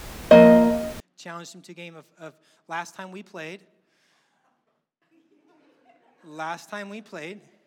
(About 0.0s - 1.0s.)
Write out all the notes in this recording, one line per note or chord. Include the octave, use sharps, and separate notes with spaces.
F3 A#3 D#5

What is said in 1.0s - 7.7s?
challenged him to a game of, of last time we played. last time we played,